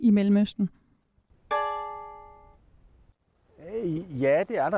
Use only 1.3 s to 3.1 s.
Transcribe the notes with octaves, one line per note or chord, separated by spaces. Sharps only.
G#4 D5 A5